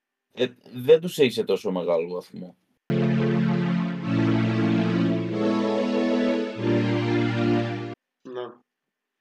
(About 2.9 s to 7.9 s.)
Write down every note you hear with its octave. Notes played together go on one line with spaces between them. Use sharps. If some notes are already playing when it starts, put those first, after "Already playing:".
Already playing: C#3 F3 A3
A#2 F3 A3 C#4 E4
G#3 B3 E4 A4 C#5
A#2 G3 A#3 D4 F4